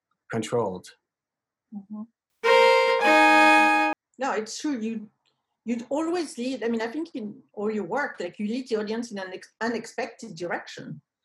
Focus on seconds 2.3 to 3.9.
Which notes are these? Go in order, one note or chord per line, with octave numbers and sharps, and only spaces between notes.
A#4 C5
D#4 G#5